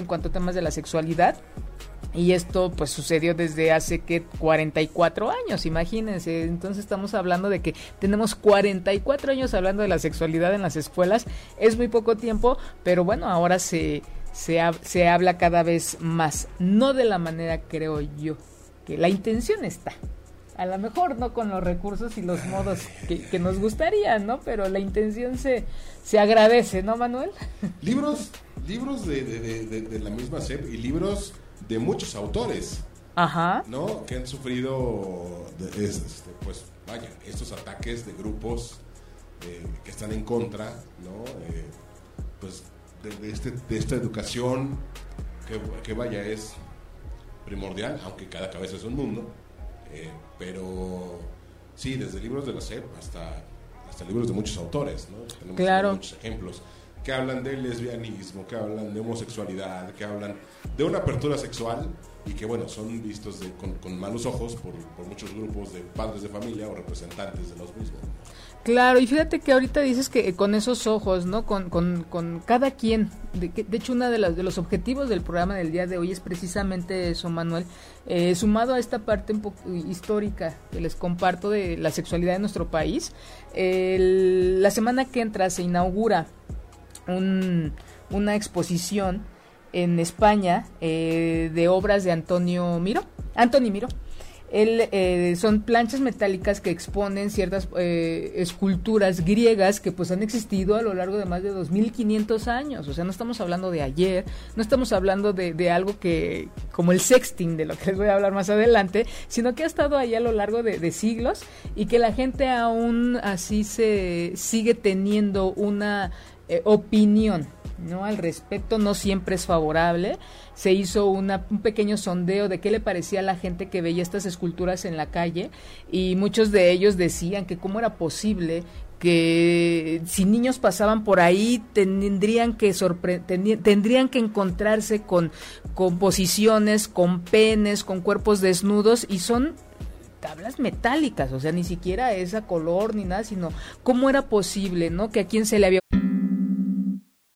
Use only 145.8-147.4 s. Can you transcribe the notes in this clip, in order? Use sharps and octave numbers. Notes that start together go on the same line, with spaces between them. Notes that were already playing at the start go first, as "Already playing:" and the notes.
F#3 G3 B3 C4